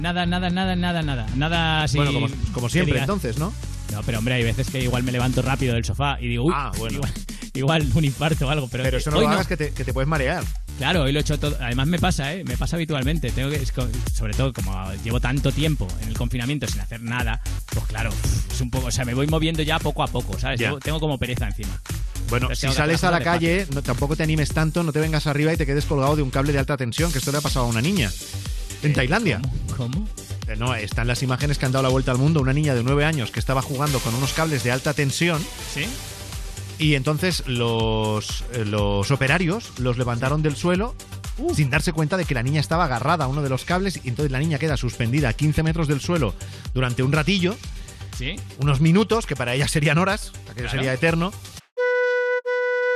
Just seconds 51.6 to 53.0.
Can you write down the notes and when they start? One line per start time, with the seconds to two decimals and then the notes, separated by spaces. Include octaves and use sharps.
51.77 B4
52.45 B4